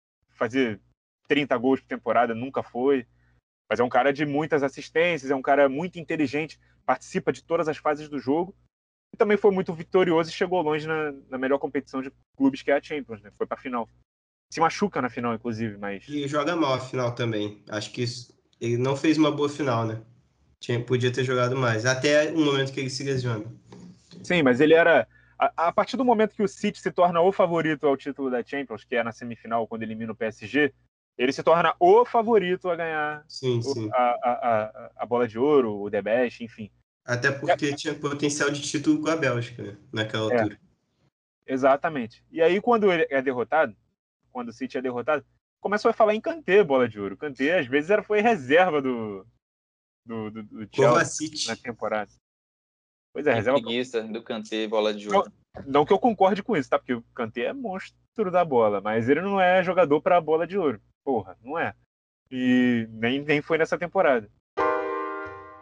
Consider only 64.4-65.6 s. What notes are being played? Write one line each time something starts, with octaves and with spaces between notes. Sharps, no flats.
D#4 G4 A#4 B4 A5 C6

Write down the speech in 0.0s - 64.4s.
fazer 30 gols por temporada, nunca foi. Mas é um cara de muitas assistências, é um cara muito inteligente, participa de todas as fases do jogo. E também foi muito vitorioso e chegou longe na, na melhor competição de clubes que é a Champions, né? Foi pra final. Se machuca na final, inclusive, mas. E joga mal a final também. Acho que isso, ele não fez uma boa final, né? Tinha, podia ter jogado mais. Até o momento que ele se lesiona. Sim, mas ele era. A, a, partir do momento que o City se torna o favorito ao título da Champions, que é na semifinal, quando elimina o PSG, ele se torna o favorito a ganhar sim, o, sim. A, a, a, bola de ouro, o The Best, enfim. Até porque é. tinha potencial de título com a Bélgica, né? naquela é. altura. Exatamente. E aí, quando ele é derrotado, quando o City é derrotado, começou a falar em Kanté, bola de ouro. Kanté, às vezes, era, foi reserva do, do, do, do Chelsea na temporada. Pois é, reserva. Preguiça do Kanté, bola de ouro. Não, não, que eu concorde com isso, tá? Porque o Kanté é monstro da bola, mas ele não é jogador para bola de ouro. Porra, não é. E nem, nem foi nessa temporada.